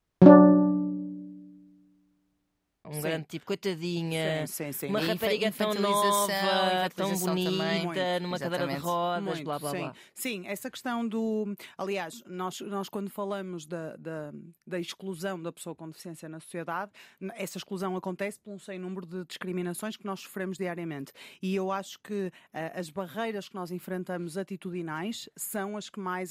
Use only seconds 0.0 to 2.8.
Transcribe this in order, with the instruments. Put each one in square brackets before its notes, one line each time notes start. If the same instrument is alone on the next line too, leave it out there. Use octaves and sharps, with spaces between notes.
[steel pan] F#3 D4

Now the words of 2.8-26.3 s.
Um sim. grande tipo, coitadinha, Sim, uma rapariga tão nova, tão bonita, também. Numa cadeira de Exatamente. rodas, Muito, blá blá blá. Sim, essa questão do. Aliás, nós, nós quando falamos da, da, da exclusão da pessoa com deficiência na sociedade, essa exclusão acontece por um sem número de discriminações que nós sofremos diariamente. E eu acho que ah, as barreiras que nós enfrentamos atitudinais são as que mais